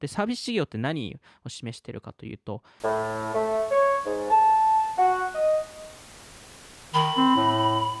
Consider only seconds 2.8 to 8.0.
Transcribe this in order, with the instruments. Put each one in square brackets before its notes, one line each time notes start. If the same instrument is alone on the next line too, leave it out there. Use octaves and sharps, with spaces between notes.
[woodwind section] A2
A3
C#5
G#2
A5
F#4
D#5
[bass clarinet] D#3 [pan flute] B5
[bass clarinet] C4
A2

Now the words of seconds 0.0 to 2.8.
でサービス事業って何を示しているかというと、